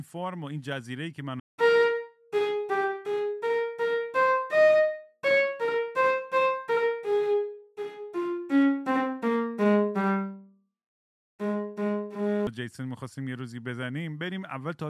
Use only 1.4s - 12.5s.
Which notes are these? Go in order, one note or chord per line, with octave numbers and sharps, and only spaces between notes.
A#4
G#4
G4
G#4
A#4
A#4
C5
D#5
C#5
A#4
C5
C5
A#4
G#4
G#4
F4
C#4
C4
A#3
G#3
G3
G#3
G#3
G#3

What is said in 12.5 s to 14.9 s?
و جیسن می‌خواستیم یه روزی بزنیم بریم اول تا